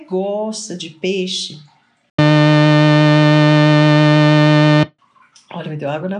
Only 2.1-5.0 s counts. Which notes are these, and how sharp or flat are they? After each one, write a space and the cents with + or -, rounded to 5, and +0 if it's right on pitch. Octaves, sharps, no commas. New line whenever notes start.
D3 +45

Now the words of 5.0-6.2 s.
olha, me deu água na